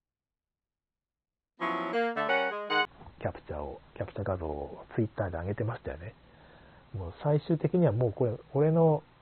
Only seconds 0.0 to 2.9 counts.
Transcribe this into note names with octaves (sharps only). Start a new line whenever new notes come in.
F3 F#3 B3 C#4 E4
A#3
D3 A3
G3 C#4 A#4 F#5
G#3
D#3 G#3 F#5